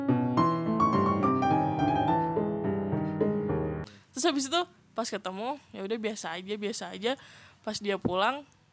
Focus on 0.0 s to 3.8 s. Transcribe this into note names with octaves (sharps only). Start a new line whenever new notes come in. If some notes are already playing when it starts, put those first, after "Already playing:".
Already playing: C#4
B2
E3 C6
A3
C#6
G2 C6
C#6
C3 D6
G5
D#3 G#5
D2 G5
G#5
G5
E3 A5
G#3
G2
D#3
G#3
D#2